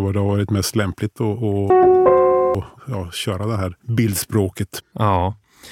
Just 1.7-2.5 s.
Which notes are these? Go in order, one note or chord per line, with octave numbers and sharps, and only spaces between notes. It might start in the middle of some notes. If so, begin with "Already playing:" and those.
Already playing: F#4
F#4
C5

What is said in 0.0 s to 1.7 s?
Vad det har varit mest lämpligt att